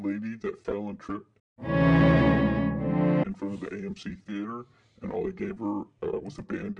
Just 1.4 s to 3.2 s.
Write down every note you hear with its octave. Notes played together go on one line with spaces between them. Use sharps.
D2 C3 E3 G#3 C#4
D3 F3 A3 C4